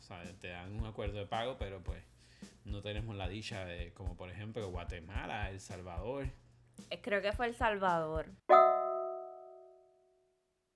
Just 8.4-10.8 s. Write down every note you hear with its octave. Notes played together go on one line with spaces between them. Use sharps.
F#4 D#5 E5 F#5 D#6 E6